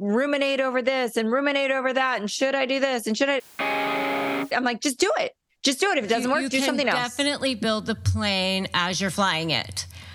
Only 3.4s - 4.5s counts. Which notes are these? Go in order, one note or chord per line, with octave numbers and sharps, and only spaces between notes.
C#4 G4 G#4 C#5 D#5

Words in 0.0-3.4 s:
ruminate over this and ruminate over that and should I do this and should I